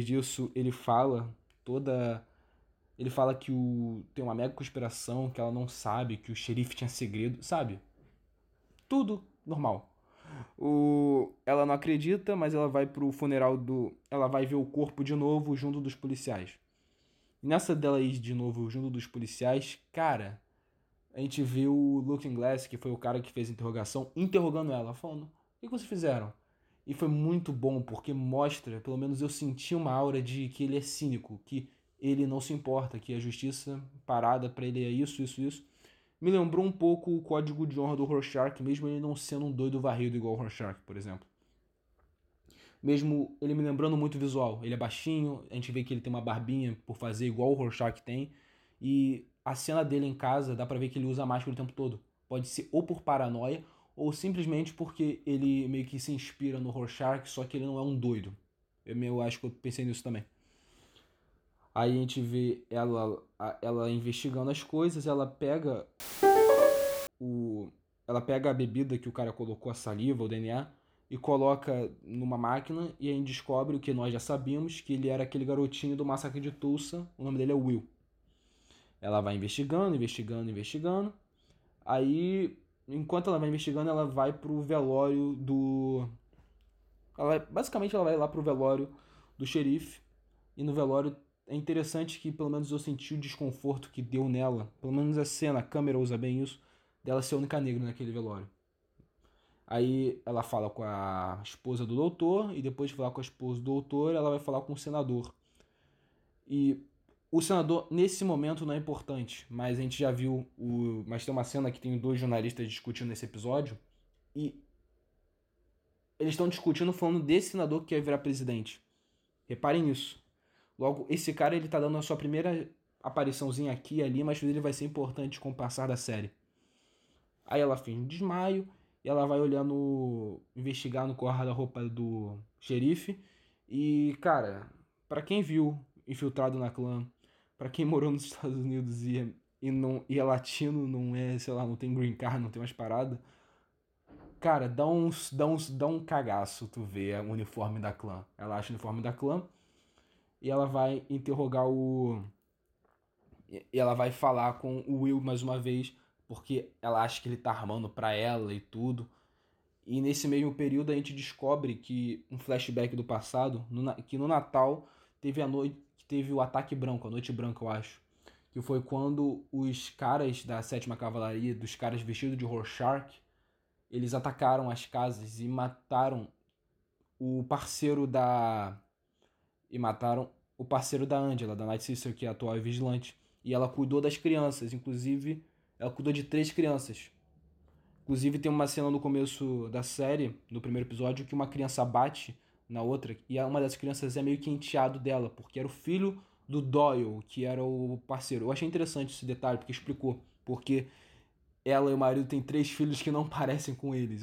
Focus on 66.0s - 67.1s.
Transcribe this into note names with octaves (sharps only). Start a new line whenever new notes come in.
G4
A4
C#5
D5
C#5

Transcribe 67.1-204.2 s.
o, ela pega a bebida que o cara colocou, a saliva, o DNA, e coloca numa máquina e aí descobre o que nós já sabíamos, que ele era aquele garotinho do massacre de Tulsa, o nome dele é Will. Ela vai investigando, investigando, investigando. Aí, enquanto ela vai investigando, ela vai pro velório do. Ela, basicamente, ela vai lá pro velório do xerife. E no velório é interessante que, pelo menos, eu senti o desconforto que deu nela. Pelo menos a cena, a câmera usa bem isso dela ser a única negra naquele velório. Aí ela fala com a esposa do doutor, e depois de falar com a esposa do doutor, ela vai falar com o senador. E o senador, nesse momento, não é importante, mas a gente já viu o. Mas tem uma cena que tem dois jornalistas discutindo nesse episódio, e eles estão discutindo falando desse senador que quer virar presidente. Reparem nisso. Logo, esse cara ele tá dando a sua primeira apariçãozinha aqui e ali, mas ele vai ser importante com o passar da série. Aí ela fez um desmaio e ela vai olhando, investigar no guarda-roupa do xerife. E, cara, para quem viu Infiltrado na Clã, para quem morou nos Estados Unidos e, é, e, não, e é latino, não é, sei lá, não tem green card, não tem umas paradas. Cara, dá, uns, dá, uns, dá um cagaço tu ver o uniforme da clã. Ela acha o uniforme da clã e ela vai interrogar o. E ela vai falar com o Will mais uma vez, porque ela acha que ele tá armando pra ela e tudo. E nesse mesmo período a gente descobre que um flashback do passado, no, que no Natal teve a noite, teve o ataque branco, a noite branca, eu acho. Que foi quando os caras da sétima cavalaria, dos caras vestidos de Rorschach, eles atacaram as casas e mataram o parceiro da e mataram o parceiro da Angela, da Night Sister, que é a atual vigilante. E ela cuidou das crianças, inclusive ela cuidou de três crianças. Inclusive tem uma cena no começo da série, no primeiro episódio, que uma criança bate na outra e uma das crianças é meio que enteado dela, porque era o filho do Doyle, que era o parceiro. Eu achei interessante esse detalhe, porque explicou porque ela e o marido têm três filhos que não parecem com eles.